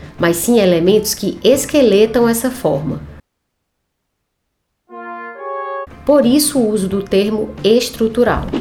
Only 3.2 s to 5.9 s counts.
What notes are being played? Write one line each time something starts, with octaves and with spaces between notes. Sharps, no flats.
A#3 F4
G4 G#4 C#5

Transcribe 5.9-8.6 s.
Por isso o uso do termo estrutural.